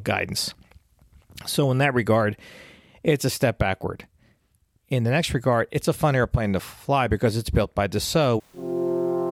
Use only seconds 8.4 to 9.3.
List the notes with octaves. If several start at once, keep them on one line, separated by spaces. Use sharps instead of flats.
C3 F3 C4 F4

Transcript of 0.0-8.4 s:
guidance. So, in that regard, it's a step backward. In the next regard, it's a fun airplane to fly because it's built by Dassault,